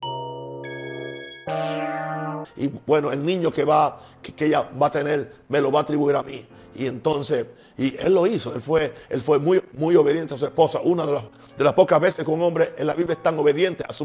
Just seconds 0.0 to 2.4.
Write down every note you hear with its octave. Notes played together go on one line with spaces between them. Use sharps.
C#2 C3 A#5 F#7
G#6 C#7
D#3 D4 C#5 E5 G5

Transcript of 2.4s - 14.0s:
Y bueno, el niño que va, que, ella va a tener, me lo va a atribuir a mí. Y entonces, y él lo hizo, él fue, él fue muy, muy obediente a su esposa. Una de las, de las pocas veces que un hombre en la Biblia es tan obediente a su